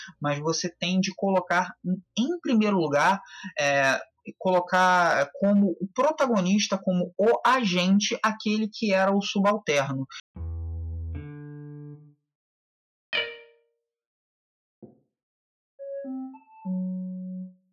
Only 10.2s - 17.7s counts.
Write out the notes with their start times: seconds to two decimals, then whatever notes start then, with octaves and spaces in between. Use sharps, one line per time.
10.36 E2
11.15 D3
13.13 A#4 D5 D#5
15.79 C#5
16.04 C4
16.34 A5
16.65 F#3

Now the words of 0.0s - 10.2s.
mas você tem de colocar em primeiro lugar é, colocar como o protagonista, como o agente, aquele que era o subalterno,